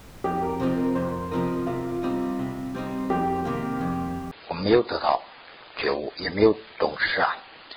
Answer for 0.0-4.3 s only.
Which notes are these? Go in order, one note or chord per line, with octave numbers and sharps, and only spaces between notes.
F2 G4
A#4
C3 F3 C4 D#4 C5
A#4
F2 C5
C3 F3 C4 D#4 A#4
C3 F4
G3 C4 D#4
C3
G3 C4 D#4
F2 G4
C3 D#3 A#3
F2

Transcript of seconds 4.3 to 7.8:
我没有得到觉悟，也没有懂事啊。